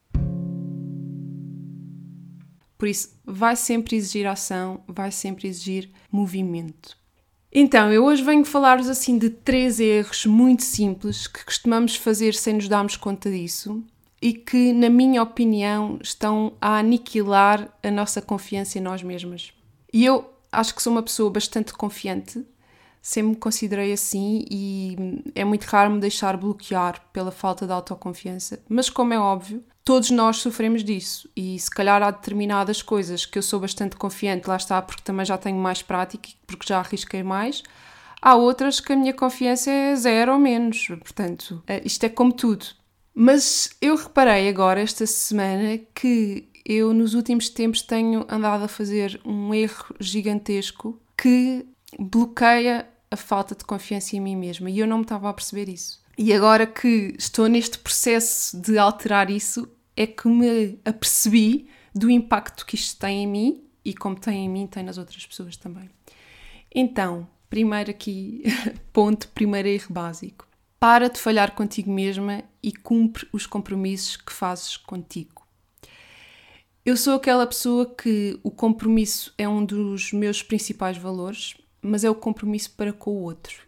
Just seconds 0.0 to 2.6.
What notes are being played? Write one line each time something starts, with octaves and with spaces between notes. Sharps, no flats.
C#3 F3